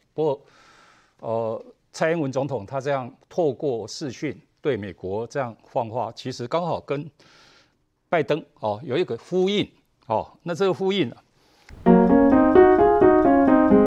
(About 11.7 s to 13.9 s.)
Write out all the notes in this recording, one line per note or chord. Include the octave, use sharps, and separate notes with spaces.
F#3 A#3
A#3 C#4
C4 D#4
D#4 F#4
F4 G#4
D#4 F#4
C#4 F4
C4 D#4
G#3 C4